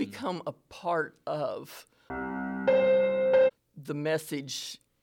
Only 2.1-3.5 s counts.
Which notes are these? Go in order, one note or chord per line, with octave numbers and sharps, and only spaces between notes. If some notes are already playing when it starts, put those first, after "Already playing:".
Already playing: C2
C5
C5